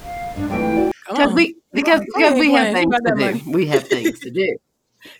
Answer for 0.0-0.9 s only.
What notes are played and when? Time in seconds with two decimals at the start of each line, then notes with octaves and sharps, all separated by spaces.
0.01 F5
0.36 G#2 D4
0.50 F2 E3 G#3 A3 G5
0.76 F#4 D5